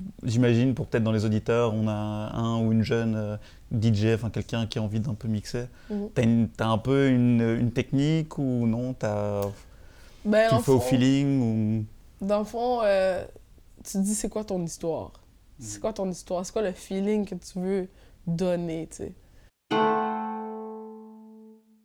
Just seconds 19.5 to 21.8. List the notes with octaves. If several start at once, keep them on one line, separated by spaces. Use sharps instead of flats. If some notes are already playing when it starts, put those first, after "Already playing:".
A3 C5 F#5 G5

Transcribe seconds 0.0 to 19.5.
J'imagine, pour peut-être dans les auditeurs, on a un ou une jeune euh, DJ, enfin quelqu'un qui a envie d'un peu mixer. Mhm. T'as, une- t'as un peu une, une technique ou non? T'as, Ben, Tu le fais au feeling ou... Dans le fond, euh, tu te dis c'est quoi ton histoire? Mhm. C'est quoi ton histoire? C'est quoi le feeling que tu veux donner, tu sais?